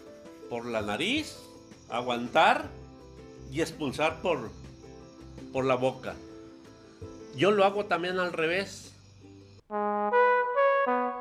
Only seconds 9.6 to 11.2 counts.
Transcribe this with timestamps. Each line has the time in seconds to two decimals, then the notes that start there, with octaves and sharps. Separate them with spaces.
9.72 G#3
10.12 B4
10.56 C#5
10.87 B3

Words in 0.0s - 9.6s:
por la nariz, aguantar y expulsar por, por la boca. Yo lo hago también al revés.